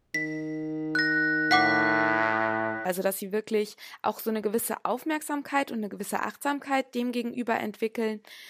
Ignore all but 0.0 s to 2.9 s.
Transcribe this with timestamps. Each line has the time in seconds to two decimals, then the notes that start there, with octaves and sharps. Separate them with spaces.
0.14 D#3 B6
0.95 F#6 A#6
1.51 A2 F5 F#5 D6 F#6 B6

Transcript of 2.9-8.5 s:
Also dass sie wirklich auch so eine gewisse Aufmerksamkeit und eine gewisse Achtsamkeit dem gegenüber entwickeln,